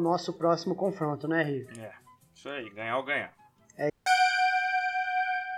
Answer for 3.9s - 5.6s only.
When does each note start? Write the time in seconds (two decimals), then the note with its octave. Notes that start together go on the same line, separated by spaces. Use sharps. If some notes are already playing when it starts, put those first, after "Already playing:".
4.06 F#5 G6 D7